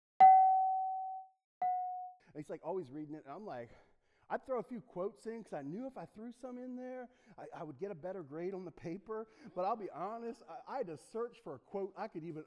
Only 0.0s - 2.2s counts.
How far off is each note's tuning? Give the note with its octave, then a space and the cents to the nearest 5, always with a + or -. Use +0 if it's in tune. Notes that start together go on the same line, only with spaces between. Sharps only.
F#5 +45
F#5 -20